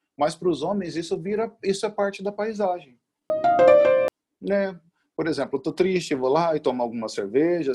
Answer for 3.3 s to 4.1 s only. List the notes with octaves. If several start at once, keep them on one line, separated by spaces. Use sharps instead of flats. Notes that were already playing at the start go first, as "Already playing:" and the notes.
Already playing: D#5
F5
C5
D5
C5